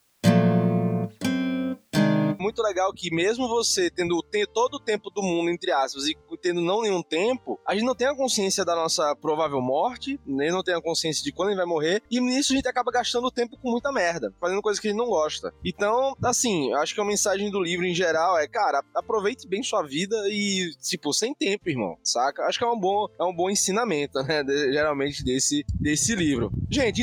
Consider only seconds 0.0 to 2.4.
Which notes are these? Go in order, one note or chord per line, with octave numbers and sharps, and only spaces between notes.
A#2 F3 F#3 A3
F#2 C4
C3 D#3 G#3 D4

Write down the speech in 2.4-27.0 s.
muito legal que mesmo você tendo, todo o tempo do mundo, entre aspas, e tendo não nenhum tempo, a gente não tem a consciência da nossa provável morte, nem não tem a consciência de quando ele vai morrer, e nisso a gente acaba gastando tempo com muita merda, fazendo coisas que a gente não gosta. Então, assim, acho que a mensagem do livro em geral é, cara, aproveite bem sua vida e, tipo, sem tempo, irmão saca? Acho que é um bom, é um bom ensinamento, né? De, geralmente desse, desse livro. Gente,